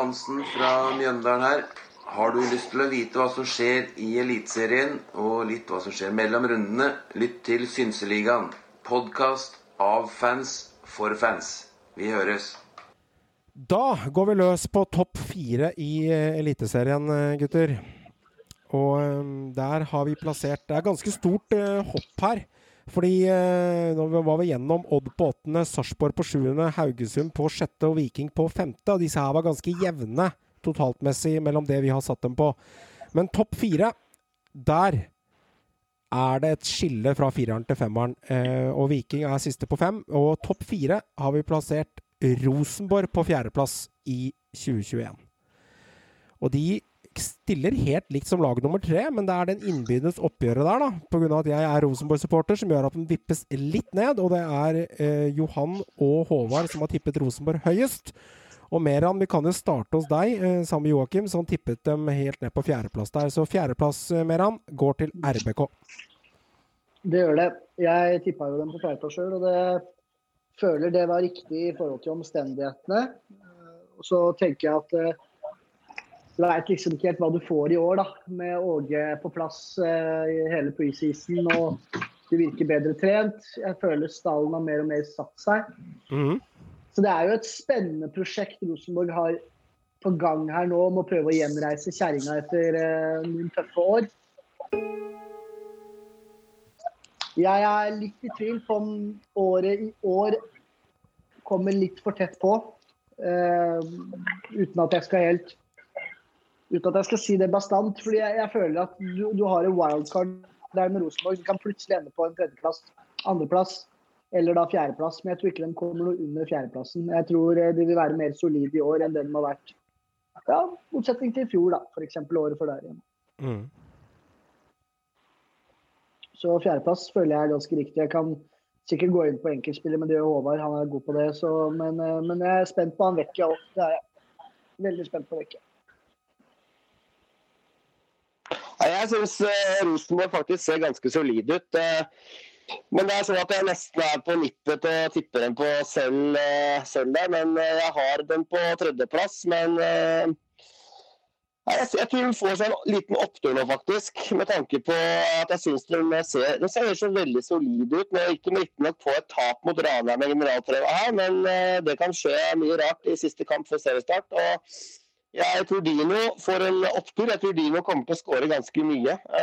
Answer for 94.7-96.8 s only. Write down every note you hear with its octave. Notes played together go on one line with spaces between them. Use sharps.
A3 G#4 D#7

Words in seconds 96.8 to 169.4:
Jeg er litt i tvil på om året i år kommer litt for tett på. eh, uten at jeg skal helt Uten at jeg skal si det bastant. fordi jeg, jeg føler at du, du har en wildcard der med Rosenborg. Du kan plutselig ende på en tredjeplass, andreplass eller da fjerdeplass. Men jeg tror ikke de kommer noe under fjerdeplassen. Jeg tror eh, de vil være mer solide i år enn det de har vært. Ja, motsetning til i fjor, da. F.eks. året før der igjen. Mm. Så fjerdeplass føler jeg er ganske riktig. Jeg kan sikkert gå inn på enkeltspiller, men det gjør Håvard. Han er god på det. Så, men, eh, men jeg er spent på han vekke, òg. Det er jeg. Veldig spent på vekke. Jeg syns Rosenborg faktisk ser ganske solid ut. Men det er sånn at jeg nesten er på nippet til å tippe den på selv, eh, selv der. Men eh, jeg har den på tredjeplass. Men eh, jeg, jeg tror hun får seg en liten opptur nå, faktisk. Med tanke på at jeg syns den ser, den ser så veldig solid ut. Nå gikk de riktignok på et tap mot Ranheim med generalprøva her, men det kan skje mye rart i siste kamp før seriestart. og jeg tror Dino får en opptur. Jeg tror Dino kommer til å skåre ganske mye.